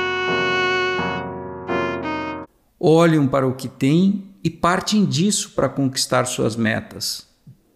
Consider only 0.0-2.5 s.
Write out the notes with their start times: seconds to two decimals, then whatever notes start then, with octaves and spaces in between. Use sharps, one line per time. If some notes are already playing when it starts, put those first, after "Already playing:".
Already playing: F2 C3 F#3 A#3 F#4
0.27 F2 C3 F#3 A#3 C#4
0.98 F2 C3 F#3 A#3 C#4
1.69 F2 C3 F#3 A#3 C#4 F4
2.04 D#4